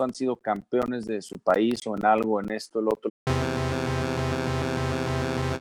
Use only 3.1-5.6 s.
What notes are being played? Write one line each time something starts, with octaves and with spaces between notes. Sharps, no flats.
E2 C3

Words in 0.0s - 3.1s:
han sido campeones de su país o en algo, en esto, el otro.